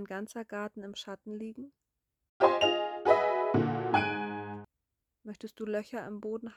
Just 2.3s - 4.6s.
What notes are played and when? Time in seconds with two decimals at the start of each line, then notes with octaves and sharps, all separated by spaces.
2.40 F4 G4 C5 D#5 G#5 C6
2.61 F4 G#4 D#5 F7
3.05 F#4 G#4 B4 D#5 E5
3.54 A#2 D3 E3 F#4
3.93 G#2 G#5 F#6 D7 D#7